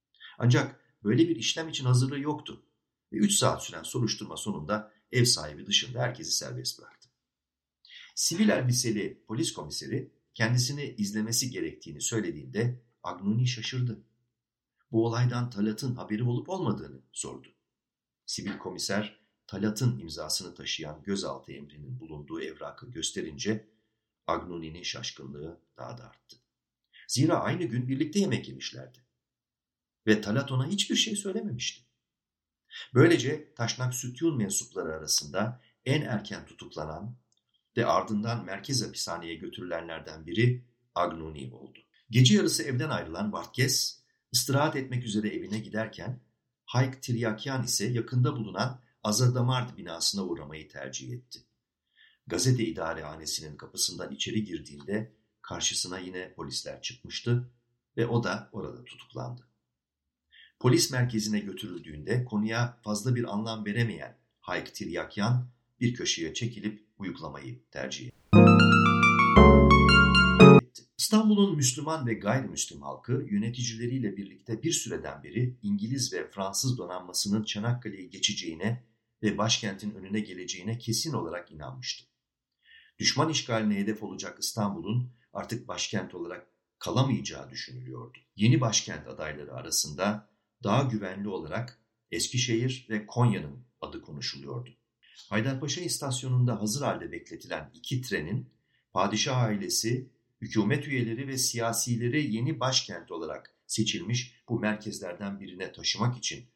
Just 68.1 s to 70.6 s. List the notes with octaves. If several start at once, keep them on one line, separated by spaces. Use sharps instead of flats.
G#2 F3 A#3 D#6
E6
F6
E6
D6
D6
C#6
C#2 C#3 F#3 A3 C6
C#6
F6
F6
C#3 F#3 A3 D#6